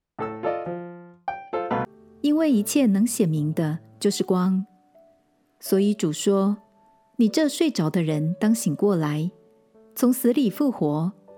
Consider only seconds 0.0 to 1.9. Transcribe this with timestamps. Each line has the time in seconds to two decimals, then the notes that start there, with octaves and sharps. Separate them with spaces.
0.19 A2 A4 E6
0.43 F4 A4 D5 D#5
0.66 F3
1.28 G5
1.53 F4 A4 C5
1.70 C2 B2 A3 B4 D#5 F5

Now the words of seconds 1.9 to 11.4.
因为一切能显明的，就是光。所以主说：“你这睡着的人，当醒过来，从死里复活，